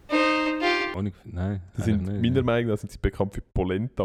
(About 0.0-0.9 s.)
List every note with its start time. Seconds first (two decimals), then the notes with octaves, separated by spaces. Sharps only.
0.10 D#4 C5
0.61 F4 G4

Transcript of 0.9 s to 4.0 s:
Ahnung, nein. Sie sind, nicht, meiner ja. Meinung nach sind sie bekannt für Polenta